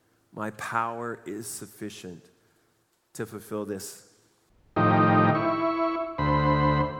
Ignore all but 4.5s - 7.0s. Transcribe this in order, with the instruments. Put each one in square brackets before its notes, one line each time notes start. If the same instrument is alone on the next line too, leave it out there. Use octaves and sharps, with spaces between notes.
[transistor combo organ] A2 D#3 F3 D#4 G4
E4 C#6
D2 C5 B5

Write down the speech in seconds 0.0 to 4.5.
my power is sufficient to fulfill this